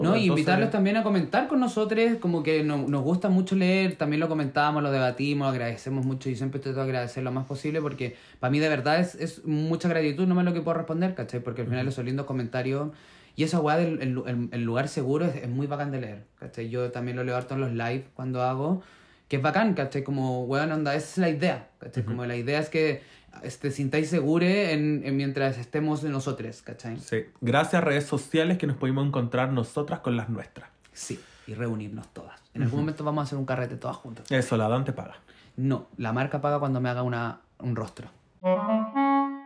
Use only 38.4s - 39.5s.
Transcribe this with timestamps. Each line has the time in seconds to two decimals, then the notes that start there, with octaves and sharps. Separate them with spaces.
38.44 F#3
38.56 G#3
38.68 A3
38.95 C#4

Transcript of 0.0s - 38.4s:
No, y entonces- invitarlos también a comentar con nosotros, como que no- nos gusta mucho leer, también lo comentábamos, lo debatimos, agradecemos mucho y siempre trato de agradecer lo más posible porque para mí de verdad es, es mucha gratitud, no más lo que puedo responder, ¿cachai? Porque al final esos lindos comentarios y esa weá del el, el- el lugar seguro es, es muy bacán de leer, ¿cachai? Yo también lo leo harto en los live cuando hago, que es bacán, ¿cachai? Como, weón, onda, esa es la idea, ¿cachai? Como la idea es que te sintáis seguros en, en mientras estemos nosotros, ¿cachai? Sí, gracias a redes sociales que nos pudimos encontrar nosotras con las nuestras. Sí, y reunirnos todas. En algún momento vamos a hacer un carrete todas juntas. Eso, la Dante paga. No, la marca paga cuando me haga una, un rostro.